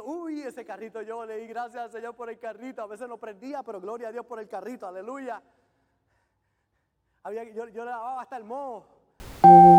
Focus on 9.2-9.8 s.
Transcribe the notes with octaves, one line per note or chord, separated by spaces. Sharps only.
F3 G5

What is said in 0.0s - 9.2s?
Uy, ese carrito yo le di gracias al Señor por el carrito. A veces no prendía, pero gloria a Dios por el carrito. Aleluya. Había, yo, yo le lavaba hasta el moho.